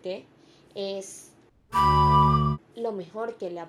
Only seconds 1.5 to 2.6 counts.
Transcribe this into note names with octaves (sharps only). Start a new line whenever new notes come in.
D2 A3 B5 D6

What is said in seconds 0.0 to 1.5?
qué es